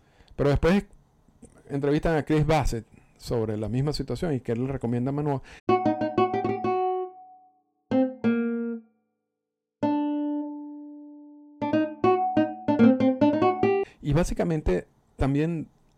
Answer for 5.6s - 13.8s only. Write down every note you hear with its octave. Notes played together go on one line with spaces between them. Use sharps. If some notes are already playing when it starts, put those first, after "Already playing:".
F#4
D#4
D#4
F#4
G4
F#4
G4
F#4
C4
A#3
D4
D4
D#4
F#4
D#4
D4
A#3
C4
C4
D4
D#4
F#4
G4